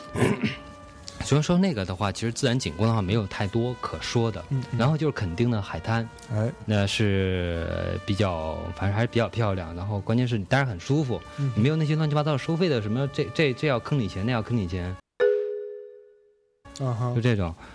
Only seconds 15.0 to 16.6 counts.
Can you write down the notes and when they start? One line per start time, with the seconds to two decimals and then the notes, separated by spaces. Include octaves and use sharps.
15.20 G#4 B4